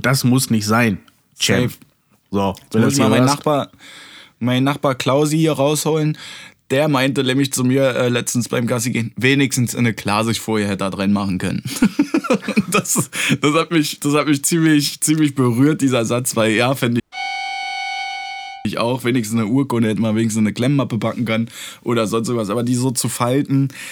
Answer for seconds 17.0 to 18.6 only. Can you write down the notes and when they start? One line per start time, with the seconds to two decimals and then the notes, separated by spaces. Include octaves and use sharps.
17.14 F#5 G5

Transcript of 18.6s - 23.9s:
ich auch, wenigstens eine Urkunde hätte man wenigstens eine Klemmmappe packen können oder sonst irgendwas. Aber die so zu falten,